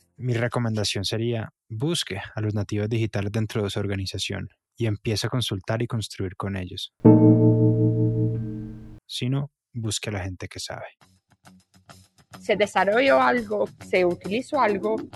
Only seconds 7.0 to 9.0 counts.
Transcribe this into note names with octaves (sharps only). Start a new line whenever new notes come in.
A#2 F3 A3 D#4 A4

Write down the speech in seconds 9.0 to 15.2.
Si no, busque a la gente que sabe. Se desarrollo algo, se utilizo algo